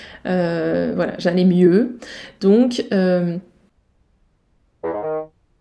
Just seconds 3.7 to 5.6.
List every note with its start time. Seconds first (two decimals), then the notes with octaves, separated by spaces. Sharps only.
4.84 E2
4.93 G#2
5.02 D#3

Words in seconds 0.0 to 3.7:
Euh, voilà, j'allais mieux. Donc, euh,